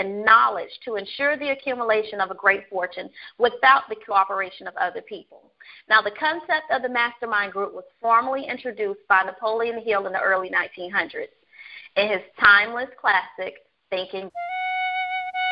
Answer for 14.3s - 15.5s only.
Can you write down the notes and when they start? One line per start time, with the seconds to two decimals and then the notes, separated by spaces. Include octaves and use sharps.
14.35 F5
14.49 F#5
15.33 F#5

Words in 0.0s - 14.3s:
and knowledge to ensure the accumulation of a great fortune without the cooperation of other people. Now, the concept of the mastermind group was formally introduced by Napoleon Hill in the early 1900s in his timeless classic, Think and